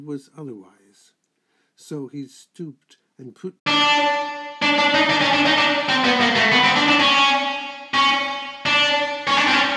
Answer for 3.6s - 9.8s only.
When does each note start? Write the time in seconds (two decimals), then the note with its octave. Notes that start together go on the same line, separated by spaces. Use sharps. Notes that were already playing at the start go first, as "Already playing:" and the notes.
3.67 D4
4.62 D4
4.79 D4
4.95 D#4
5.10 D4
5.21 C#4
5.33 D4
5.46 D#4
5.58 D4
5.89 C4
6.05 B3
6.21 A#3
6.36 A3
6.52 B3
6.64 C4
6.76 D4
6.88 D4
7.00 C#4
7.94 C#4
8.66 D4
9.28 C#4
9.37 D4
9.47 C4
9.53 C#4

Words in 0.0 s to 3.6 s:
was otherwise. So he stooped and put